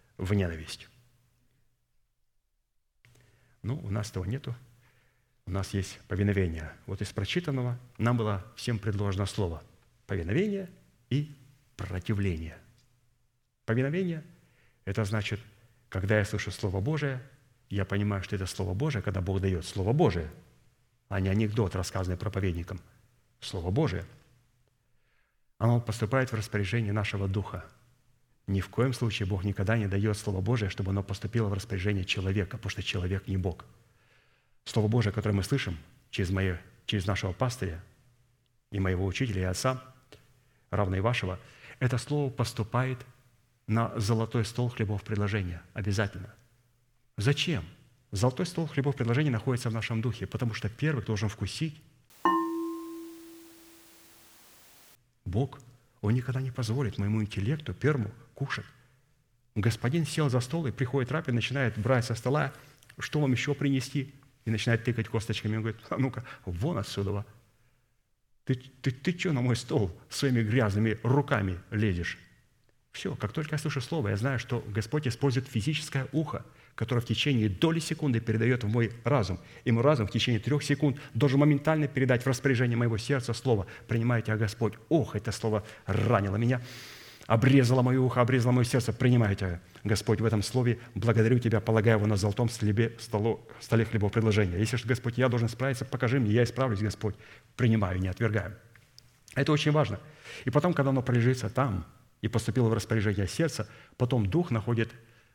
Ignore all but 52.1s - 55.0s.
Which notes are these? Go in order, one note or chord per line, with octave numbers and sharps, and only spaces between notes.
E4 C6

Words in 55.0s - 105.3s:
Бог. Он никогда не позволит моему интеллекту первому кушать. Господин сел за стол и приходит раб и начинает брать со стола, что вам еще принести, и начинает тыкать косточками. Он говорит, а ну-ка, вон отсюда. Ты, ты, ты что на мой стол своими грязными руками лезешь? Все, как только я слышу слово, я знаю, что Господь использует физическое ухо, которое в течение доли секунды передает в мой разум. И мой разум в течение трех секунд должен моментально передать в распоряжение моего сердца слово «Принимай тебя, Господь». Ох, это слово ранило меня, обрезало мое ухо, обрезало мое сердце. Принимаю тебя, Господь, в этом слове. Благодарю Тебя, полагаю его на золотом столе, столу, столе хлебов предложения. Если же, Господь, я должен справиться, покажи мне, я исправлюсь, Господь. Принимаю, не отвергаю. Это очень важно. И потом, когда оно пролежится там– и поступило в распоряжение сердца, потом Дух находит а,